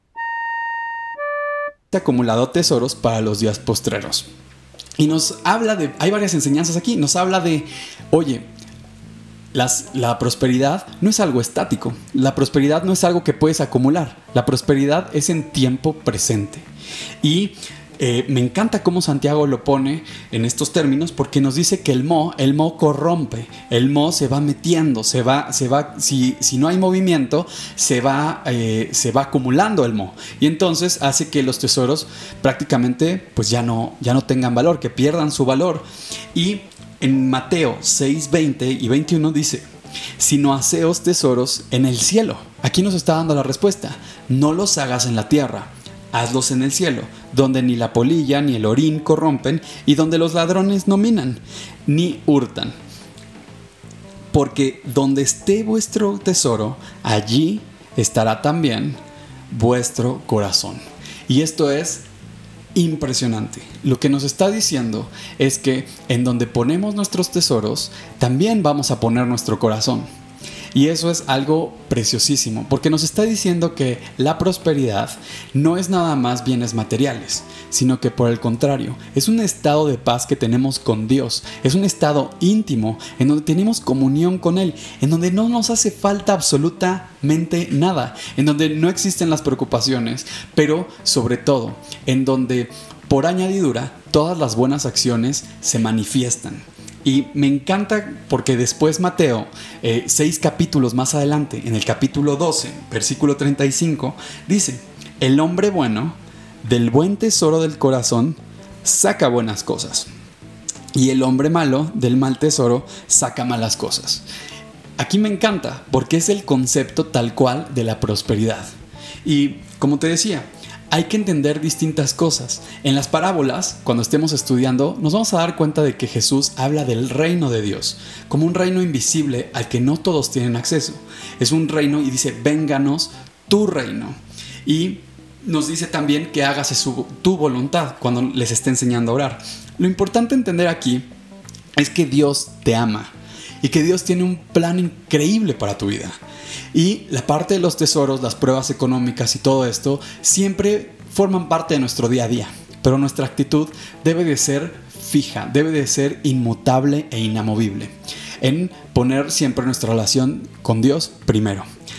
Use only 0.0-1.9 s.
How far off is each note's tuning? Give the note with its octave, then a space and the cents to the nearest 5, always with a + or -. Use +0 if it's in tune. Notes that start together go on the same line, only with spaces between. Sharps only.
A#5 -15
D5 -10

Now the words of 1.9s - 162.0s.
acumulado tesoros para los días postreros. Y nos habla de, hay varias enseñanzas aquí, nos habla de, oye, la prosperidad no es algo estático, la prosperidad no es algo que puedes acumular, la prosperidad es en tiempo presente. Y eh, me encanta cómo Santiago lo pone en estos términos porque nos dice que el mo, el mo corrompe, el mo se va metiendo, se va, se va, si, si no hay movimiento, se va, eh, se va acumulando el mo. Y entonces hace que los tesoros prácticamente pues ya no, ya no tengan valor, que pierdan su valor. Y en Mateo 6, 20 y 21 dice, sino haceos tesoros en el cielo. Aquí nos está dando la respuesta. No los hagas en la tierra, hazlos en el cielo, donde ni la polilla ni el orín corrompen y donde los ladrones no minan, ni hurtan. Porque donde esté vuestro tesoro, allí estará también vuestro corazón. Y esto es impresionante. Lo que nos está diciendo es que en donde ponemos nuestros tesoros, también vamos a poner nuestro corazón. Y eso es algo preciosísimo, porque nos está diciendo que la prosperidad no es nada más bienes materiales, sino que por el contrario, es un estado de paz que tenemos con Dios, es un estado íntimo en donde tenemos comunión con Él, en donde no nos hace falta absolutamente nada, en donde no existen las preocupaciones, pero sobre todo, en donde por añadidura todas las buenas acciones se manifiestan. Y me encanta porque después Mateo, eh, seis capítulos más adelante, en el capítulo 12, versículo 35, dice, el hombre bueno del buen tesoro del corazón saca buenas cosas. y el hombre malo del mal tesoro saca malas cosas. Aquí me encanta porque es el concepto tal cual de la prosperidad. Y como te decía, hay que entender distintas cosas. En las parábolas, cuando estemos estudiando, nos vamos a dar cuenta de que Jesús habla del reino de Dios, como un reino invisible al que no todos tienen acceso. Es un reino y dice, vénganos tu reino. Y nos dice también que hágase tu voluntad cuando les esté enseñando a orar. Lo importante entender aquí es que Dios te ama y que Dios tiene un plan increíble para tu vida. Y la parte de los tesoros, las pruebas económicas y todo esto siempre forman parte de nuestro día a día. Pero nuestra actitud debe de ser fija, debe de ser inmutable e inamovible. En poner siempre nuestra relación con Dios primero